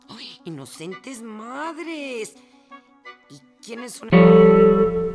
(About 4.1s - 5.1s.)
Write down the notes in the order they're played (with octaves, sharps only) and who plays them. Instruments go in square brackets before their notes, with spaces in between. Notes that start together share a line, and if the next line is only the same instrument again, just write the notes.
[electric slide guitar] F3 G3 C#5 [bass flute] A4